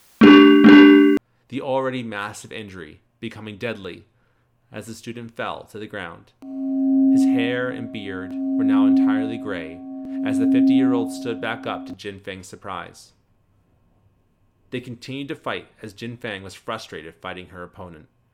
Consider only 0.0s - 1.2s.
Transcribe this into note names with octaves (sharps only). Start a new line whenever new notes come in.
A3 D4 G4
A3 D4 G4